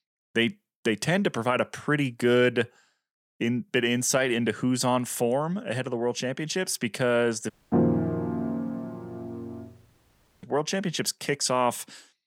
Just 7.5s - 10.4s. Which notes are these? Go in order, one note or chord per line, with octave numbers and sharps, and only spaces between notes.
F#2 A#2 D#3 F3